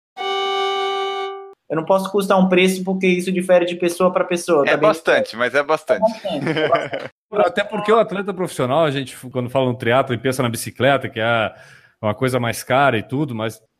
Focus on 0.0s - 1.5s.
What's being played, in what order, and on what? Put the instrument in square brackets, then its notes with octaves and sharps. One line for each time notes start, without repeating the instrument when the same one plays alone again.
[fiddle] G4 F#5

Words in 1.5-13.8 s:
eu não posso custar um preço porque isso difere de pessoa para pessoa. É tá bastante, mas é bastante. É bastante, é bastante. Até porque o atleta profissional, a gente, quando fala no triatlo, e pensa na bicicleta, que é uma coisa mais cara e tudo, mas,